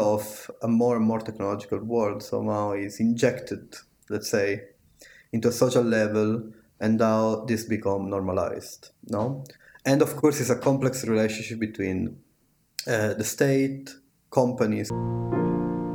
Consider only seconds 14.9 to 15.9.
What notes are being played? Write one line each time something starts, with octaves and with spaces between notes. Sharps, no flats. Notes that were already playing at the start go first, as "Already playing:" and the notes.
Already playing: A#2 F3 A#3
D3 F3 A#3 F4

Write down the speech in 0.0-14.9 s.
of a more and more technological world somehow is injected let's say into a social level and how this become normalized no? And of course it's a complex relationship between uh, the state companies